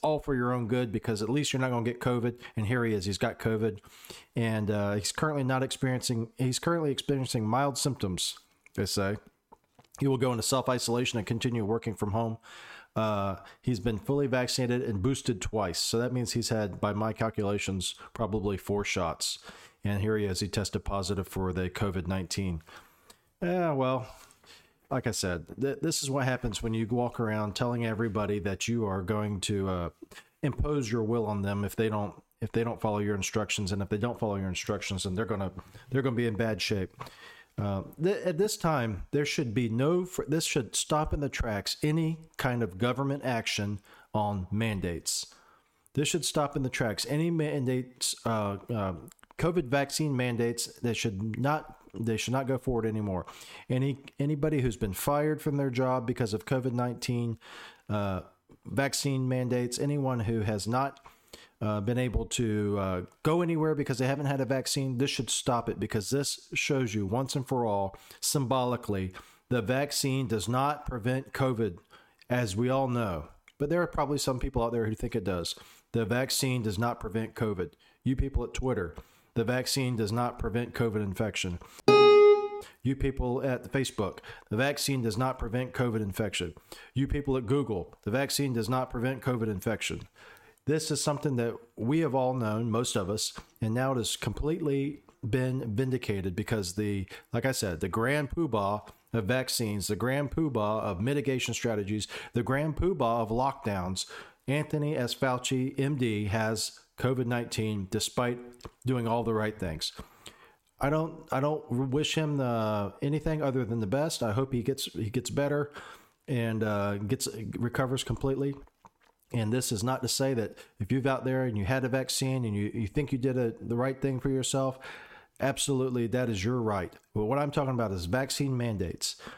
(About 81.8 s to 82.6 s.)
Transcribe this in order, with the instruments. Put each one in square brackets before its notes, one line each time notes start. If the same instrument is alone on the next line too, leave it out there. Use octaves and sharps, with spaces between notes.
[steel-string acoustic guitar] G#4